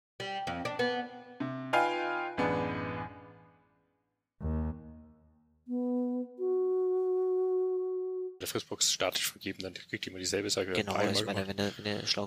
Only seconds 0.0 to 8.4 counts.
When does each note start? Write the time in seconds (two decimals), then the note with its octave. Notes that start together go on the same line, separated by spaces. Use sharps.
0.20 G3
0.47 F2
0.65 D4
0.79 B3
1.40 C3
1.73 D#4 F4 B4 F5 G5 G#5
2.37 A1 F#2 G#3 B3 D4
4.41 D#2
5.68 B3
6.39 F#4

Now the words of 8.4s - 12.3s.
der Fritzbox statisch vergeben, dann kriegt die immer dieselbe Sache. Genau, ich meine, wenn du, wenn du schlau